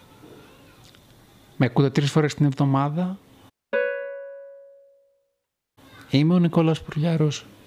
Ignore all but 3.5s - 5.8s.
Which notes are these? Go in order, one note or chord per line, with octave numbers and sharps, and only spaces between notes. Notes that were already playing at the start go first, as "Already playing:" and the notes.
B4 C#5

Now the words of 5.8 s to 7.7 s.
Είμαι ο Νικόλας Πουρλιάρος.